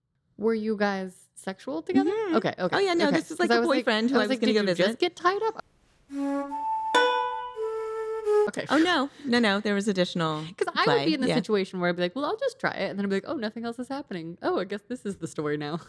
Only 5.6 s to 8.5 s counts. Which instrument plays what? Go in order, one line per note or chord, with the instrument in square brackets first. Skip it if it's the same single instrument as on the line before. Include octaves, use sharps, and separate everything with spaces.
[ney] C#4
A5
[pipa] B4
[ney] A4
G#4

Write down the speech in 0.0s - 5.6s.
Were you guys sexual together? Mhm. Okay. Okay. Oh, yeah, no, okay. this is like a was boyfriend who I was like, gonna did go you visit. Just get tied up.